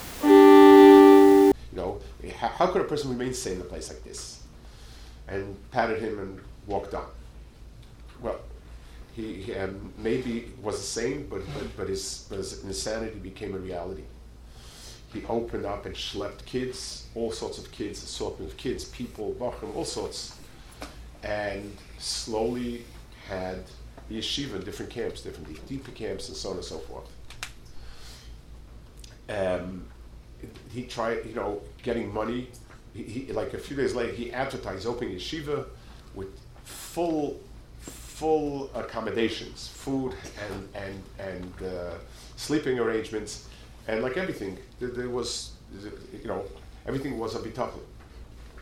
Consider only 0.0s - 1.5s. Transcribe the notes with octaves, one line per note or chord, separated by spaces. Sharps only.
D4 G4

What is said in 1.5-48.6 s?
you know, how, how could a person remain sane in a place like this? And patted him and walked on. Well, he, he um, maybe was sane, but, but, but, his, but his insanity became a reality he opened up and schlepped kids, all sorts of kids, assortment of kids, people, bachrim, all sorts, and slowly had the yeshiva different camps, different deeper camps, and so on and so forth. Um, he tried, you know, getting money. He, he, like a few days later, he advertised opening yeshiva with full, full accommodations, food and and and uh, sleeping arrangements and like everything, there, was, you know, everything was a bitachon.